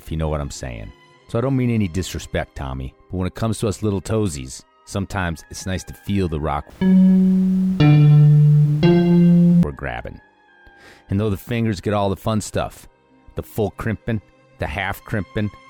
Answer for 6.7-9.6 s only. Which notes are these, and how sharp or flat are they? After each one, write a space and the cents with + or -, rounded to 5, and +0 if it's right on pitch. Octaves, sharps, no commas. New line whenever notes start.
F#3 +20
D3 +20
F3 -15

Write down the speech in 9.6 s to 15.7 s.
we're grabbing. And though the fingers get all the fun stuff, the full crimping, the half crimping,